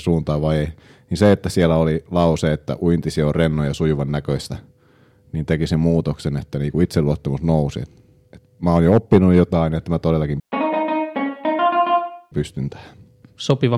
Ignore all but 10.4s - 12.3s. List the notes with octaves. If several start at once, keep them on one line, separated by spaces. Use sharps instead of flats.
C#4
D#4
D#4
D#4
C#4
D#4
F4
F4
F4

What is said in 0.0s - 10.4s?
suuntaan vai ei. Niin se, että siellä oli lause, että uintisi on renno ja sujuvan näköistä, niin teki sen muutoksen, että niin kuin itseluottamus nousi. Et, et mä oon jo oppinut jotain, että mä todellakin